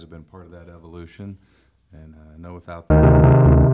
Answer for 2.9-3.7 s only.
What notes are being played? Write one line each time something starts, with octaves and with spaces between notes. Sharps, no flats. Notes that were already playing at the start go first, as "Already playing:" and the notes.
Already playing: D2 D#3
C3
C3
D2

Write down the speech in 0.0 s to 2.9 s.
have been part of that evolution. And uh, I know without